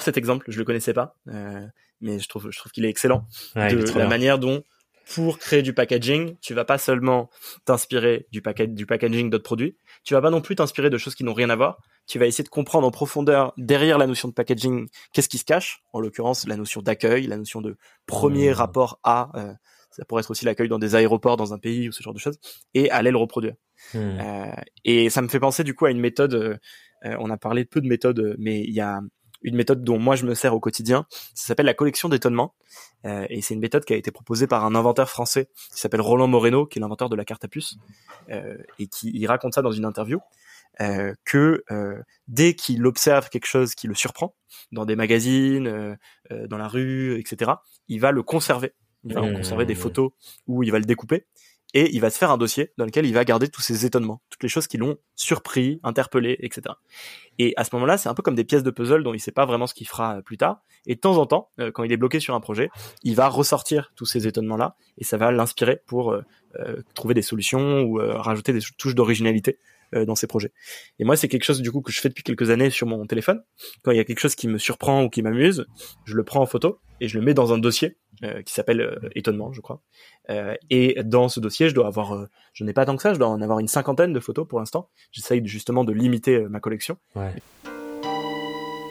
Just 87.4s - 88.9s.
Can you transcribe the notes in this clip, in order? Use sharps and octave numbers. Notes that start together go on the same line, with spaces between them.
A#3 D4 B4 C5
D#3 A3 G4 B5